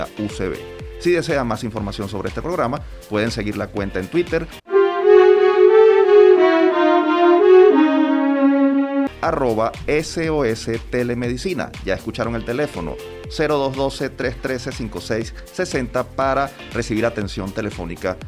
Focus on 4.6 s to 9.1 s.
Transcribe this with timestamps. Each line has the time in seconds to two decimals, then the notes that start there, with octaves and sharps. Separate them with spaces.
4.70 F4 G4
5.04 F#4 G#4
5.38 F#4 G#4
5.71 G4 A4
6.05 F#4 G#4
6.38 E4 F#4
6.72 D#4 F4
7.06 D#4 F4
7.40 F#4 G#4
7.73 C#4 D#4
8.07 C#4
8.75 C#4